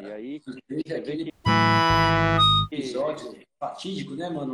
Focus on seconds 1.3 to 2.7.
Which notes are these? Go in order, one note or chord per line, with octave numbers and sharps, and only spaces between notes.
A2 E3 F#3 A3 B5
G#1
D#6